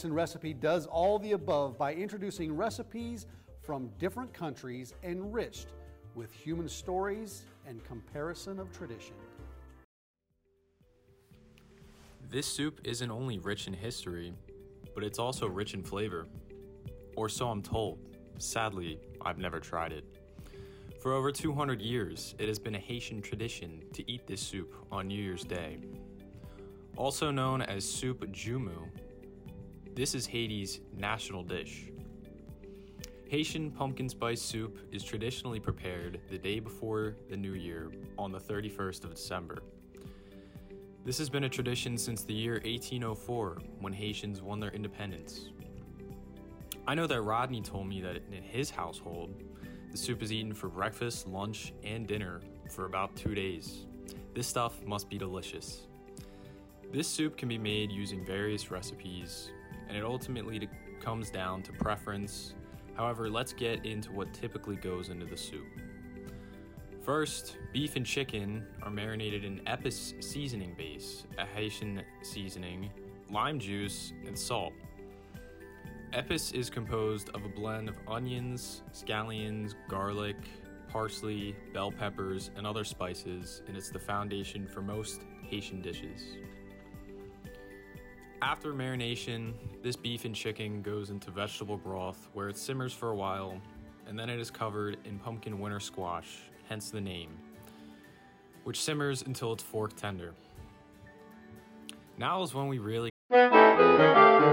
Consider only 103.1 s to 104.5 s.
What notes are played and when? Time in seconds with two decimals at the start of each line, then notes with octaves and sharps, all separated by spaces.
103.32 B3
103.52 A3 C#4 D#4 E4 G4 A4
103.77 F2 G#4 B4
103.98 D#3 C#4
104.14 A3 G4 F5
104.39 D3 D#3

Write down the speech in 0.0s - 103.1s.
and Recipe does all the above by introducing recipes from different countries enriched with human stories and comparison of tradition. This soup isn't only rich in history, but it's also rich in flavor. Or so I'm told. Sadly, I've never tried it. For over 200 years, it has been a Haitian tradition to eat this soup on New Year's Day. Also known as soup joumou, this is Haiti's national dish. Haitian pumpkin spice soup is traditionally prepared the day before the new year on the 31st of December. This has been a tradition since the year 1804 when Haitians won their independence. I know that Rodney told me that in his household, the soup is eaten for breakfast, lunch, and dinner for about two days. This stuff must be delicious. This soup can be made using various recipes, and it ultimately comes down to preference However, let's get into what typically goes into the soup. First, beef and chicken are marinated in Epis seasoning base, a Haitian seasoning, lime juice, and salt. Epis is composed of a blend of onions, scallions, garlic, parsley, bell peppers, and other spices, and it's the foundation for most Haitian dishes. After marination, this beef and chicken goes into vegetable broth where it simmers for a while, and then it is covered in pumpkin winter squash, hence the name, which simmers until it's fork tender. Now is when we really